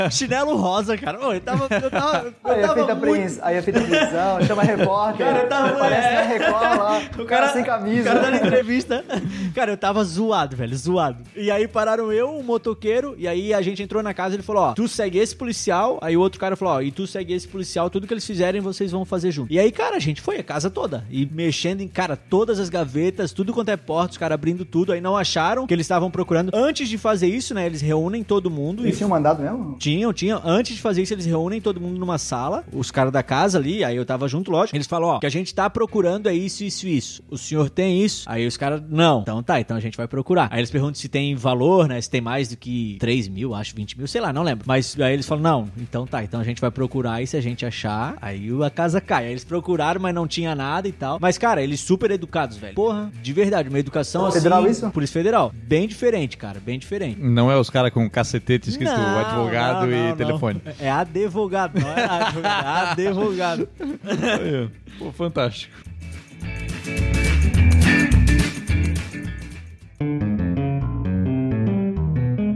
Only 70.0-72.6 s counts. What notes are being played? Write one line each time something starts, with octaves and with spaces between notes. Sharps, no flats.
D3
G#2
F2
C#3
A#1
F#2
C3
A2
G3
D#2
B2
G#3